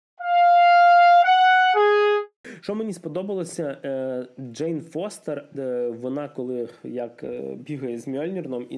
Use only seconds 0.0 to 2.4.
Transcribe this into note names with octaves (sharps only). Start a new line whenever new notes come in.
F5
F#5
G#4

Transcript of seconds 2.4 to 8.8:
Що мені сподобалося, е, Джейн Фостер, е, вона коли як е, бігає з Мьольнірном і